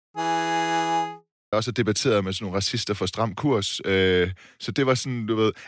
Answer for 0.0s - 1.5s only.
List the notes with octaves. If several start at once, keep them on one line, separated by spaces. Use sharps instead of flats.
E3 G#4